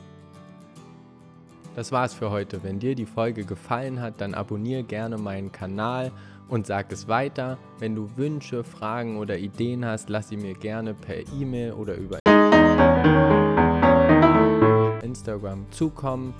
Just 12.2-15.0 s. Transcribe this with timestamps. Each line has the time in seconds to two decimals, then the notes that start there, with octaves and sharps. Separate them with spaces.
12.26 G#3 D#4
12.52 E2 D#4
12.78 E2 C#4
12.96 B3
13.04 D#3
13.14 C#4
13.30 G#3
13.57 E2
13.82 E2 C#4
13.95 C#4
14.09 D#3 D#4
14.22 E4
14.34 A3
14.62 A2